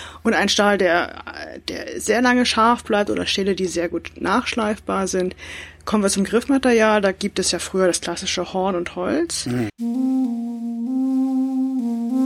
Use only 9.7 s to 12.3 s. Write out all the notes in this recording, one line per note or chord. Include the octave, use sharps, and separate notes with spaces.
A#3
C4
A#3
C4
A#3
C4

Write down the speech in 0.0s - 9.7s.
und einen Stahl, der, der sehr lange scharf bleibt oder Stähle, die sehr gut nachschleifbar sind. Kommen wir zum Griffmaterial, da gibt es ja früher das klassische Horn und Holz.